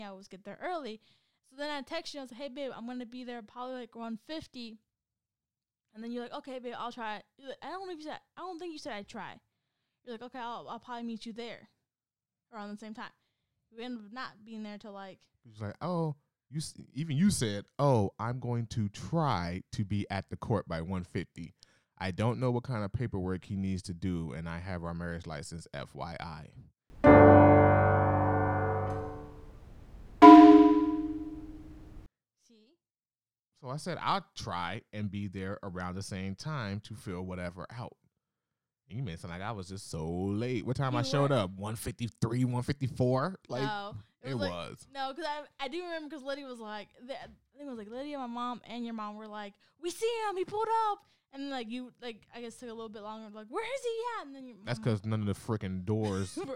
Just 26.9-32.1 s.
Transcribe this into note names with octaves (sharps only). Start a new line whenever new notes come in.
G1 D2 D4
D4 D#4 G#4 F5 B5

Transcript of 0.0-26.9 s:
I always get there early." So then I texted you. I was like, "Hey, babe, I'm gonna be there probably like 150." And then you're like, "Okay, babe, I'll try." Like, I don't know if you said. I don't think you said I'd try. You're like, "Okay, I'll I'll probably meet you there around the same time." We end up not being there till like He was like, "Oh, you even you said, "Oh, I'm going to try to be at the court by 150." I don't know what kind of paperwork he needs to do and I have our marriage license FYI.